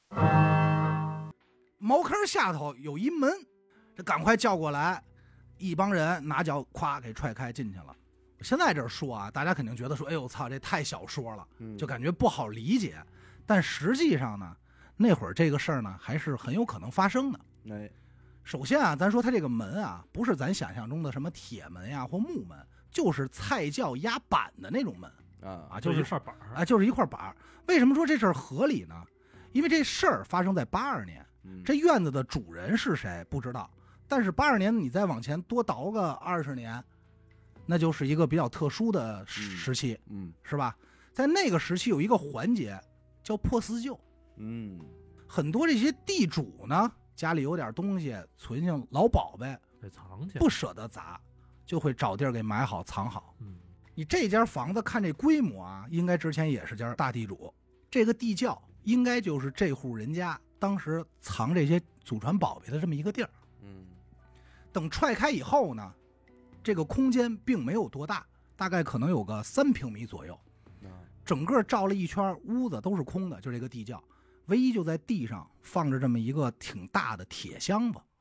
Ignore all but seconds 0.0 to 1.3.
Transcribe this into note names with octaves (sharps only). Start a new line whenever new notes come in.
G#2 D#3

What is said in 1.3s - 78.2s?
茅坑下头有一门。”这赶快叫过来，一帮人拿脚咵给踹开进去了。现在这说啊，大家肯定觉得说：“哎呦操，这太小说了，嗯就感觉不好理解。”但实际上呢，那会儿这个事儿呢，还是很有可能发生的。哎，首先啊，咱说它这个门啊，不是咱想象中的什么铁门呀或木门，就是菜窖压板的那种门啊啊，就是一块板儿，啊，就是一块板儿。为什么说这事儿合理呢？因为这事儿发生在八二年，嗯这院子的主人是谁不知道，但是八二年你再往前多倒个二十年，那就是一个比较特殊的时嗯时期，嗯是吧？在那个时期有一个环节叫破四旧，嗯很多这些地主呢，家里有点东西，存性老宝贝，得藏起来。不舍得砸，就会找地儿给埋好藏好。嗯，你这家房子看这规模啊，应该之前也是家大地主，这个地窖应该就是这户人家当时藏这些祖传宝贝的这么一个地儿。嗯等踹开以后呢，这个空间并没有多大，大概可能有个三平米左右。啊整个照了一圈，屋子都是空的，就这个地窖，唯一就在地上放着这么一个挺大的铁箱子，